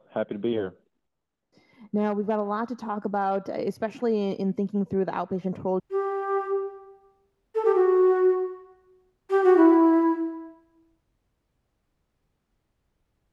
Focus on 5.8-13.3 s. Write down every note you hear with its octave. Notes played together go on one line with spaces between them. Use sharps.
G4
A4
G4
F#4
G4
F#4
E4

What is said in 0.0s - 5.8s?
Happy to be here. Now, we've got a lot to talk about, especially in, thinking through the outpatient total